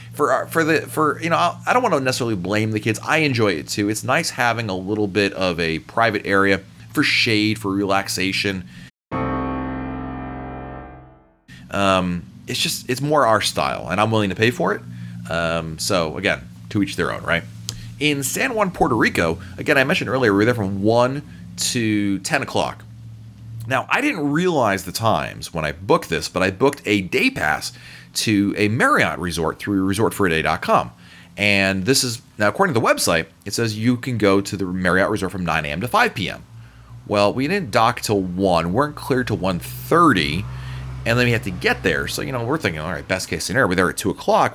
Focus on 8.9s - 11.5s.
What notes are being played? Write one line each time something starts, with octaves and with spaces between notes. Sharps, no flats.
F1 C2 C4 A4 C#6 D#6